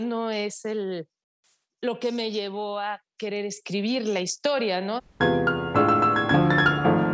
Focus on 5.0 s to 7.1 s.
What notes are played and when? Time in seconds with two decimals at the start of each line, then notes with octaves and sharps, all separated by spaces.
5.20 E2 C3 G#3 B3 F4 G#6
5.47 F6
5.74 A2 G#3 D4 F4 E6
5.89 E6
6.02 E6
6.16 G#6
6.29 D2 D3 F3 G#6
6.50 A6
6.58 G#6
6.66 F6
6.84 G#1 G#2 F3 A3